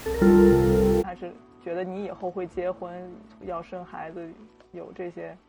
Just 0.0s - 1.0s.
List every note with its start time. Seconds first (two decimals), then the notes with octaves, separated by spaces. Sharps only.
0.06 C2 A4
0.14 A#4
0.21 G3 F4 A4
0.36 C2
0.51 C3
0.67 C2
0.82 G3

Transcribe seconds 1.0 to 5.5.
还是觉得你以后会结婚、要生孩子，有这些？